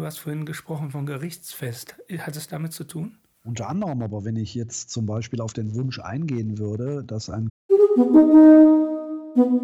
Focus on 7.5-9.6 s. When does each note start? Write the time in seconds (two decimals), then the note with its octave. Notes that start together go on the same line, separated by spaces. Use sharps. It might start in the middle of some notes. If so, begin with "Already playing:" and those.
7.70 G4
7.78 G#4
7.96 B3
8.13 D#4
8.31 D#4
9.36 B3